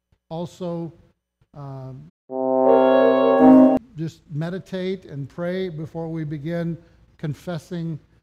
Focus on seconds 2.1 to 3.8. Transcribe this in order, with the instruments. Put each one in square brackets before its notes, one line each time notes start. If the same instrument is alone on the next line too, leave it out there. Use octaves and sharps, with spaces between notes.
[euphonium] C3
[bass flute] A#4 [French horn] C#5
[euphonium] D#3 [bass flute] C4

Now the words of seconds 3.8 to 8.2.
just meditate and pray before we begin confessing